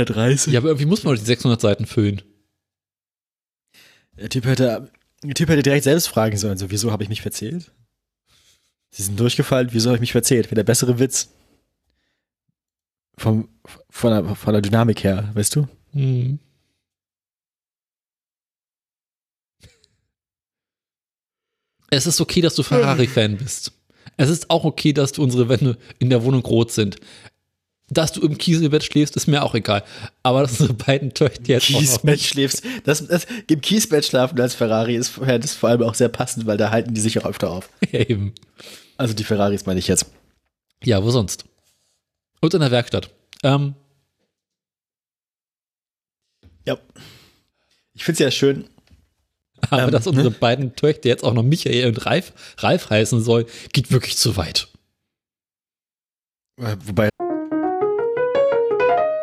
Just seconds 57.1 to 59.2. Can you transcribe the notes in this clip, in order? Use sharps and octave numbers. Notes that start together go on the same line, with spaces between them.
F4
D#4
D#4
F#4
G#4
A#4
B4
C#5
A#4
G#4
B4
F5
D#5